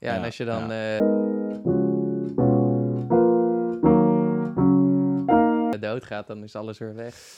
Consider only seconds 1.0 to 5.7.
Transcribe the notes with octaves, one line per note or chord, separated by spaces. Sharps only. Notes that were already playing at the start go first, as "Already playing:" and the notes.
Already playing: G#3 B3 D#4 A#4 D#5
C#3 F3 G#3 C#4 F#4
B2 G#3 C#4 F4
F3 A#3 F4 B4 F5
D#3 F#3 A#3
C#3 F#3 C#4
A#3 D#4 A#4 F5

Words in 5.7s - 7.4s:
eh, doodgaat, dan is alles weer weg.